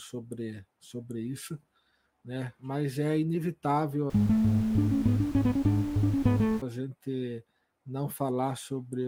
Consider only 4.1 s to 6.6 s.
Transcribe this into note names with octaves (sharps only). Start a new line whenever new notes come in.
G#2 G#3
A3
G#2
G#2 D4
C#4
G#2 B3
D4
G#2 C#4
B3
C#4
G#2 D4
G#2
D4
C#4
G#2 B3
A3